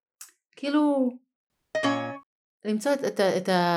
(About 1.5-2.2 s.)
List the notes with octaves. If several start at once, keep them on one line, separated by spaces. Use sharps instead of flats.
D#5
A#2 C#4 C#5